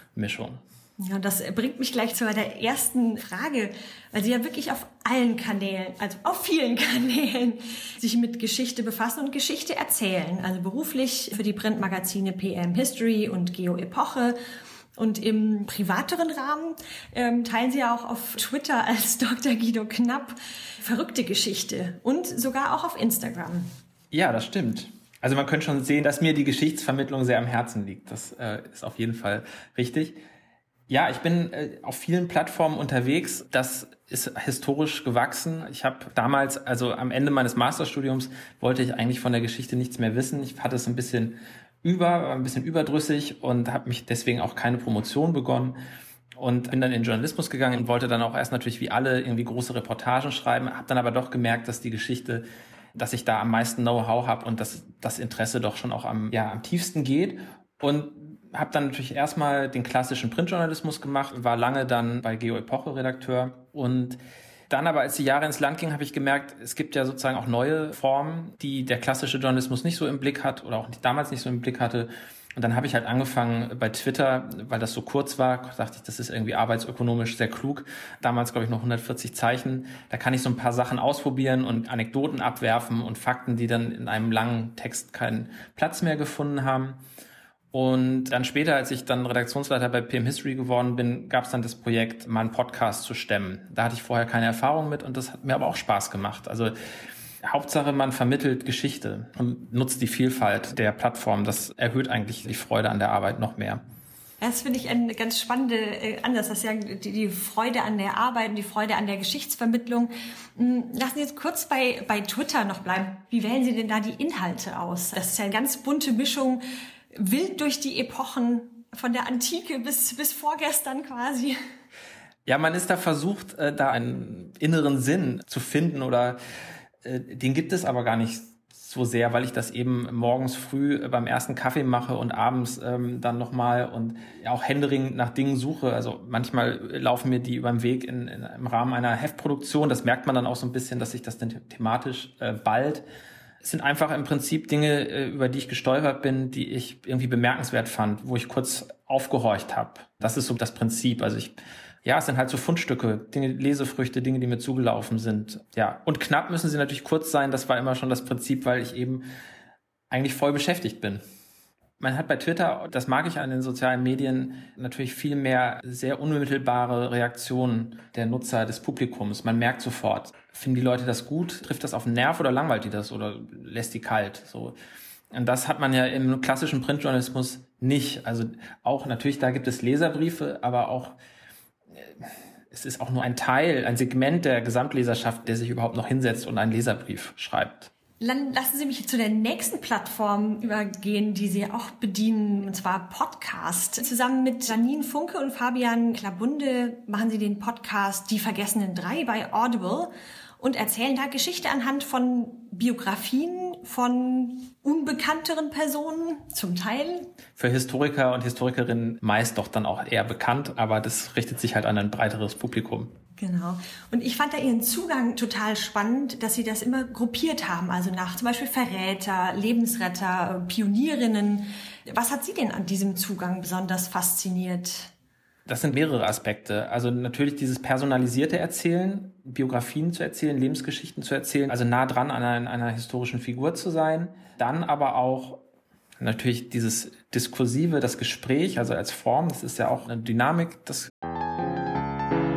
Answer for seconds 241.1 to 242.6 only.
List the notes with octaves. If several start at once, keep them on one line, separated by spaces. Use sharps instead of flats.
E2 G5
A5
G#5
C#3 F3 G5
G5
G#5
C#2 A5
A5
C#3 E3